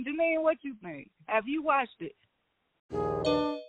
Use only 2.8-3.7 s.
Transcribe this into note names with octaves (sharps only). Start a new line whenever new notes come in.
A#1 D#2 G#4
D4 B4 D#5